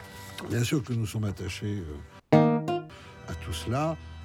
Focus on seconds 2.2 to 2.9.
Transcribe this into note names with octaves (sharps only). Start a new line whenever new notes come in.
D#3 A#3 D#4
F4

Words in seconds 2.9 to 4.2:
à tout cela.